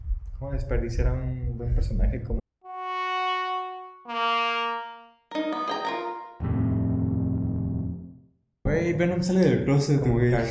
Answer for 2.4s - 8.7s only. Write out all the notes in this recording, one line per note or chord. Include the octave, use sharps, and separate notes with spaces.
F#4
A#3
D#4 A#4
B3
G#4 G5 A#5
F4 A#4 A#5
D#1 F2 A2 C3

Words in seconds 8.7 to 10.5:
Güey, Venom sale del closet, güey.